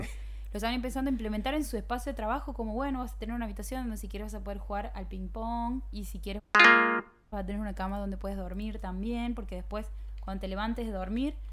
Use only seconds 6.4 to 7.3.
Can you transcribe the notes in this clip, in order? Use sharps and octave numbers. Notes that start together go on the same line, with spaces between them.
G#3 A#3 F4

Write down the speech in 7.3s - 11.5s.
vas a tener una cama donde puedes dormir también, porque después cuando te levantes de dormir